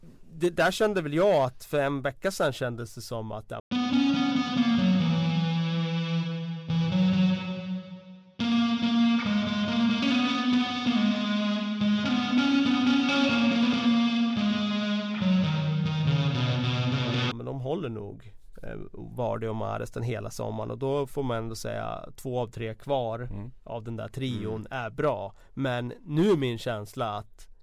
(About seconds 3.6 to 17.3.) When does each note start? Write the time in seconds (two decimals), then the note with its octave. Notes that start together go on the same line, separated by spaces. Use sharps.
3.72 B3
3.93 C#4
4.14 B3
4.36 B3
4.57 A#3
4.78 F#3
5.00 E3
6.69 E3
6.92 F#3
7.13 F#3
8.40 A#3
8.83 A#3
9.26 G#3
9.47 G#3
9.68 A#3
9.90 A#3
10.02 C#4
10.11 B3
10.53 B3
10.87 A#3
10.96 G#3
11.81 G#3
12.05 C#4
12.09 B3
12.38 C#4
12.66 B3
12.87 C#4
13.01 B3
13.09 C#4
13.29 A#3
13.51 A#3
13.62 B3
13.73 A#3
14.37 G#3
15.21 F#3
15.43 D#3
15.85 D#3
16.06 C#3
16.34 B2
16.63 B2
16.92 C#3
16.98 B2
17.06 A#2
17.14 B2